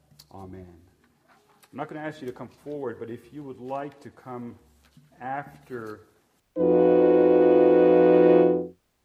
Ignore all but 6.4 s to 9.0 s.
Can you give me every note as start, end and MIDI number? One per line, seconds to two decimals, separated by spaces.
6.58 8.65 41
6.58 8.65 53
6.58 8.65 63
6.58 8.65 66
6.58 8.65 71